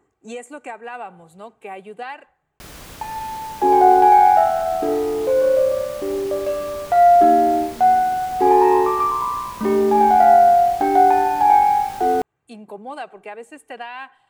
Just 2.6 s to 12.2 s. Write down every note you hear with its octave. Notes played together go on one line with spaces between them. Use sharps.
A5
C#4 F#4 A4 G#5
G5
F#5
G#5
G5
F#5
E5
D4 F4 A4
C5
C#5
D5
D5
D4 G4
D5
D5
F5
A#3 D#4 G4
F#5
C#4 F#4 A4 G#5
A5
A#5
C6
D6
D6
C6
B5
A3 D4 G4
G#5
G5
F#5
F5
D4 G4 G5
F#5
A5
G#5
G5
C4 F4 A4 F#5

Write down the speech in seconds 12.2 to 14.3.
incomoda, porque a veces te da,